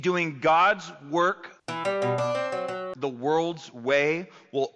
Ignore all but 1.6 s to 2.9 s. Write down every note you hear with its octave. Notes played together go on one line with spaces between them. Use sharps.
E3
G3
B2
D4
C4
F#3
F#3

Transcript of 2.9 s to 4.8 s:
the world's way will